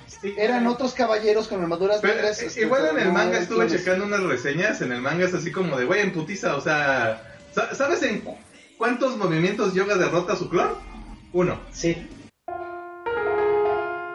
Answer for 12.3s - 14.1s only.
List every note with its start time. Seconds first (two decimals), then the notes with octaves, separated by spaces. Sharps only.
12.48 F4
13.06 A#4
13.17 G#4
13.26 F4
13.38 G#4
13.65 F4